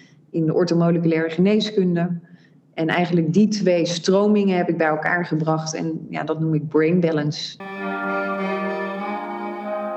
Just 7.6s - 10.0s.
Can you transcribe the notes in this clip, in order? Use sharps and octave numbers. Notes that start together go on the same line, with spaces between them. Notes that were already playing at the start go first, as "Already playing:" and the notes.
Already playing: G3
A#3 D4 G4 D5 F5
G3
G3 F4 A#4 D#5
G3
G#3 A#3 D4 F4
G#3
C4 F4 C5 D#5 G5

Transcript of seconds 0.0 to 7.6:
In de ortomoleculaire geneeskunde. En eigenlijk die twee stromingen heb ik bij elkaar gebracht. En ja, dat noem ik brain balance.